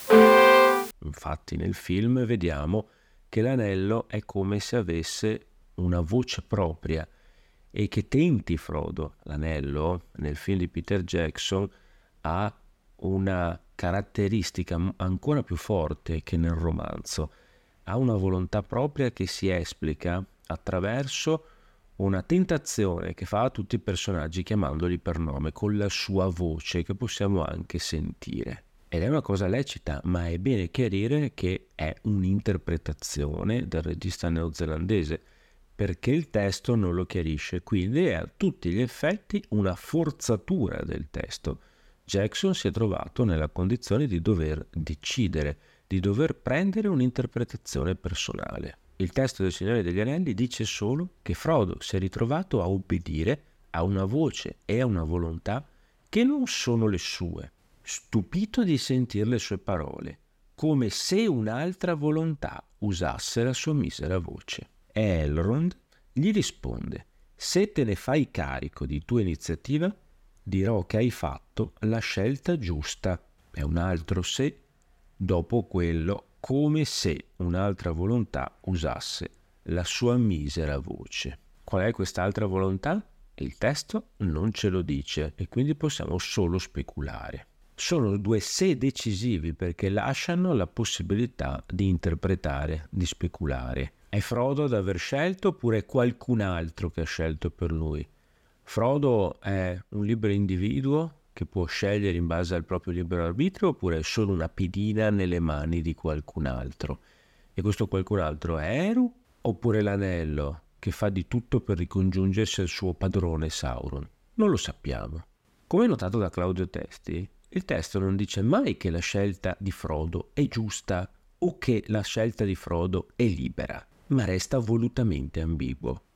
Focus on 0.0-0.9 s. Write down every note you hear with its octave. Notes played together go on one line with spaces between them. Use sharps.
A3 B3 G4 A4 C5